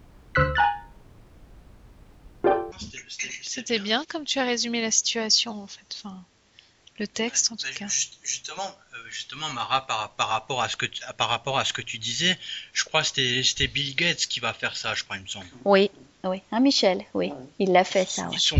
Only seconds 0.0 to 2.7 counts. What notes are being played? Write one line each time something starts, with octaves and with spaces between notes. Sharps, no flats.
D2 C5 E6 F#6 B6
G#5 A#5 F#6 A6
F4 G4 A4 D5 G5